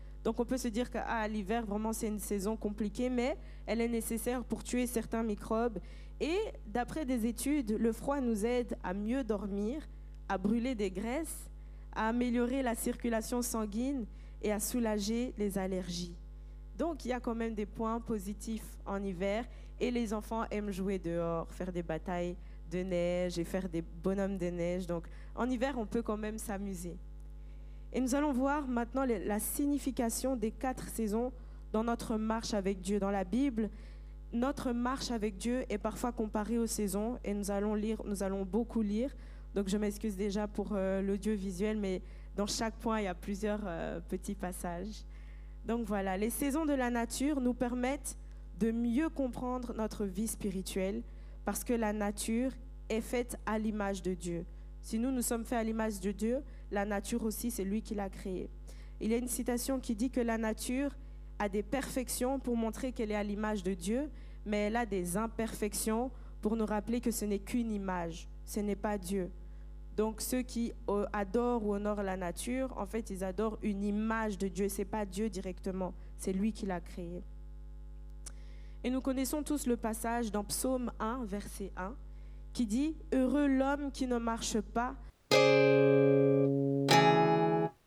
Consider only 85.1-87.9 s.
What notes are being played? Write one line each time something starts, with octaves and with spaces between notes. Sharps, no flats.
C#3 G#4 C5 D5
D2 E3 G#4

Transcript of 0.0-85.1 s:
Donc on peut se dire qu'à ah, l'hiver, vraiment, c'est une saison compliquée, mais elle est nécessaire pour tuer certains microbes et d'après des études, le froid nous aide à mieux dormir, à brûler des graisses, à améliorer la circulation sanguine et à soulager les allergies. Donc il y a quand même des points positifs en hiver et les enfants aiment jouer dehors, faire des batailles de neige et faire des bonhommes de neige. Donc en hiver, on peut quand même s'amuser. Et nous allons voir maintenant la signification des quatre saisons dans notre marche avec Dieu. Dans la Bible, notre marche avec Dieu est parfois comparée aux saisons et nous allons lire, nous allons beaucoup lire. Donc je m'excuse déjà pour euh, l'audiovisuel, mais dans chaque point, il y a plusieurs euh, petits passages. Donc voilà, les saisons de la nature nous permettent de mieux comprendre notre vie spirituelle parce que la nature est faite à l'image de Dieu. Si nous, nous sommes faits à l'image de Dieu, la nature aussi, c'est lui qui l'a créée. Il y a une citation qui dit que la nature a des perfections pour montrer qu'elle est à l'image de Dieu, mais elle a des imperfections pour nous rappeler que ce n'est qu'une image, ce n'est pas Dieu. Donc ceux qui euh, adorent ou honorent la nature, en fait, ils adorent une image de Dieu. C'est pas Dieu directement, c'est lui qui l'a créé. Et nous connaissons tous le passage dans Psaume 1, verset 1, qui dit Heureux l'homme qui ne marche pas